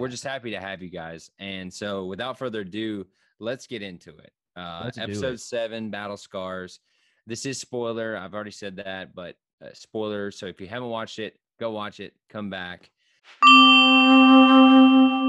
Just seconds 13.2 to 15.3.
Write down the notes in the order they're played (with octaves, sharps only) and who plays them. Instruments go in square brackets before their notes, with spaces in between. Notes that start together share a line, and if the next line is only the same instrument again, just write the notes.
[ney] C4 [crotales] D6 G7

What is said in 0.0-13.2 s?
we're just happy to have you guys. And so without further ado let's get into it. Uh Let's episode it. seven battle scars. This is spoiler. I've already said that but uh, spoilers so if you haven't watched it go watch it come back